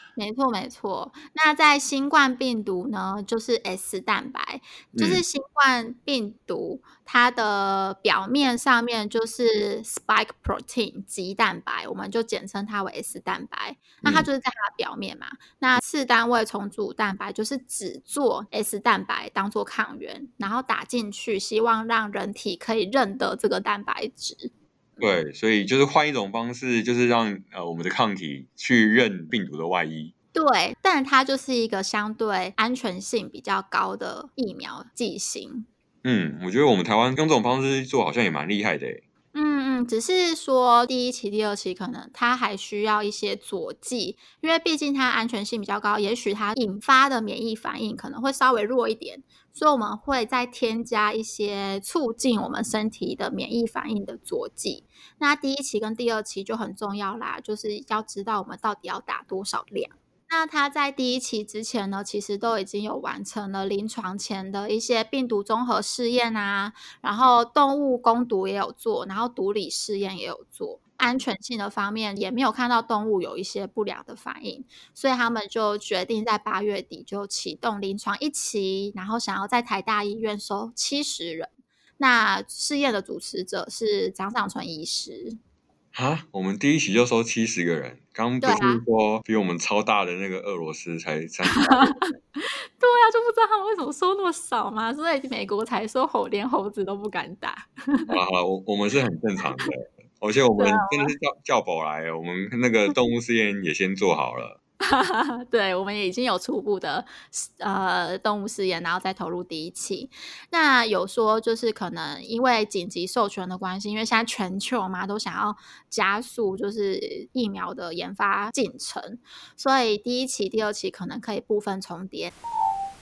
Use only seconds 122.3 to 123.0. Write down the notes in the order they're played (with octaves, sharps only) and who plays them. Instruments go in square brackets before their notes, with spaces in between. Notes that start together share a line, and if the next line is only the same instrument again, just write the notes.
[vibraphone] A#5
A5
G5